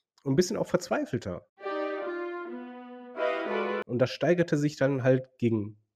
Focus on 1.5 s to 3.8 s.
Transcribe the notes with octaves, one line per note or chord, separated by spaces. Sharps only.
D#4 G4 D5
F4
B3
E4 F#4 G4 B4 D#5 F5
G#3 F4 F#4 A4 B4 D5